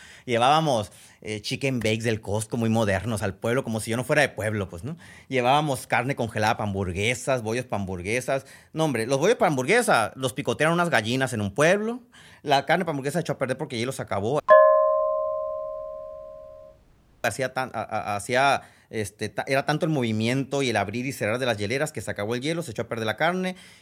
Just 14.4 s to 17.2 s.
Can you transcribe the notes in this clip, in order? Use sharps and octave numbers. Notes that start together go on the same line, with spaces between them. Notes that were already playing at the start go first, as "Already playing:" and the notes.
C#5 D#5 C6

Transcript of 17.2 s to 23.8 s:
Hacía, este, era tanto el movimiento y el abrir y cerrar de las hieleras que se acabó el hielo, se echó a perder la carne.